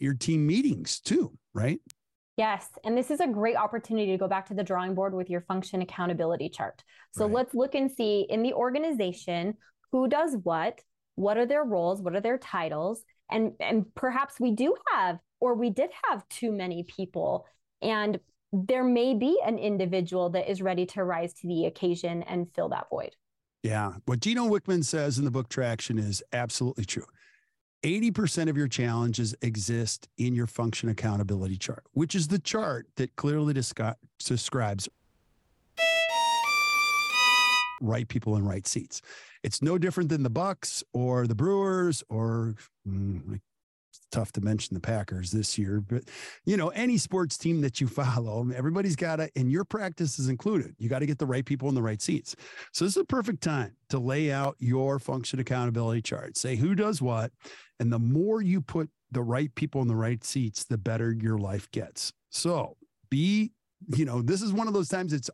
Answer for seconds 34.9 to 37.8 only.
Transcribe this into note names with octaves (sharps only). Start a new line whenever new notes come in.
E5
A#5
D6
B5 D#6